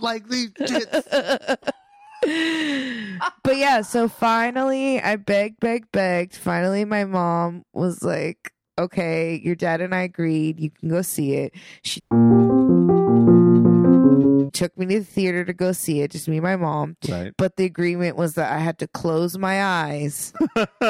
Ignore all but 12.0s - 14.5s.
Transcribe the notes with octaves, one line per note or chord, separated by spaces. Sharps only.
A#2
G4
C4
F3
G4
A#2
F3
A#2
F3
C4
C#3
C#3